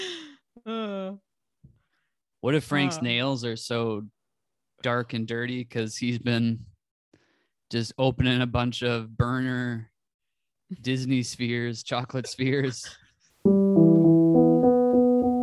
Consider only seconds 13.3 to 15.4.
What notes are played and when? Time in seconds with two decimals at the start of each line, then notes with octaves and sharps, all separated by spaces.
13.45 G3
13.76 E3
14.04 E3
14.34 B3
14.63 B3
14.93 B3
15.22 B3